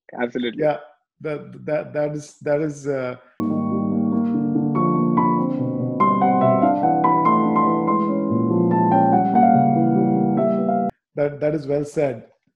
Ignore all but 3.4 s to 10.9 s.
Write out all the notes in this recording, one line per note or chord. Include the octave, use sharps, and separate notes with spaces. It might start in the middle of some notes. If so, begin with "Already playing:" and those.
Already playing: G#2 G3 A#3 C#6
D#3
G3
A#3
A#3
D3
D3
F3 C#6
A#3
D3 B5
C4
B2
B2
G3 C6
C4 F#5
B2 E5
D4 F5
E3 F#5
E3 B5
A3 C6
D4
C6
E3
G#3 C6
C#4
A#2
F3
G#3 A5
C#4 G5
G3 F#5
A#3 F#5
F5
C#3
E3
G3
A#3
G3 E5
B3
F5